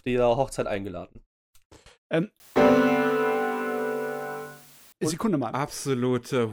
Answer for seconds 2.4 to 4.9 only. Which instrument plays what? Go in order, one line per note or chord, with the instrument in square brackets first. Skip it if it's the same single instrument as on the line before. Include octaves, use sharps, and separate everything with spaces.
[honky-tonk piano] D3 G3 B3 C4